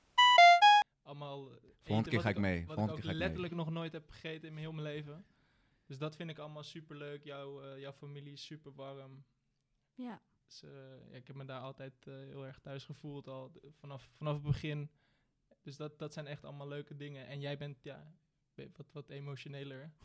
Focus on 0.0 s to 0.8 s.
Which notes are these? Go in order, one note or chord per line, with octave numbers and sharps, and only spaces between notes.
B5
F5
G#5